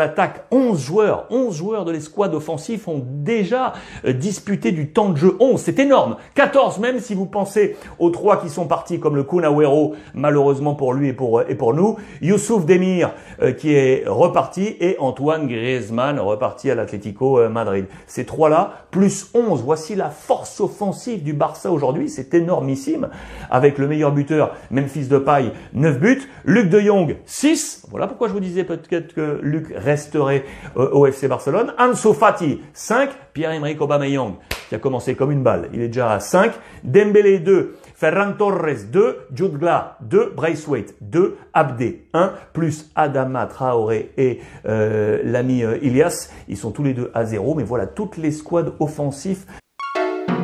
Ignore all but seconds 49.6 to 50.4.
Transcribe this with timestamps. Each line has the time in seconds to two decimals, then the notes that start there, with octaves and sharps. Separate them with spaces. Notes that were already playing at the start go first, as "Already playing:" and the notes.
49.80 C#6 F6
49.95 D#4 F#4 A4 E5 F5
50.28 C#3 F3 F#3 A#3 B3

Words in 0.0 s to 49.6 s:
l'attaque, 11 joueurs, 11 joueurs de l'escouade offensif ont déjà euh, disputé du temps de jeu. 11, c'est énorme. 14 même si vous pensez aux trois qui sont partis comme le Kun malheureusement pour lui et pour, euh, et pour nous. Youssouf Demir euh, qui est reparti et Antoine Griezmann reparti à l'Atlético Madrid. Ces trois-là, plus 11. Voici la force offensive du Barça aujourd'hui. C'est énormissime. Avec le meilleur buteur, Memphis Depay, 9 buts. Luc de Jong, 6. Voilà pourquoi je vous disais peut-être que Luc resterait euh, au FC Barcelone. Ansu Fati, 5. Pierre-Emerick Aubameyang, qui a commencé comme une balle. Il est déjà à 5. Dembélé, 2. Ferran Torres, 2. Jude Gla, 2. Braithwaite, 2. Abdé, 1. Plus Adama Traoré et euh, l'ami euh, Ilias. Ils sont tous les deux à 0. Mais voilà toutes les squads offensifs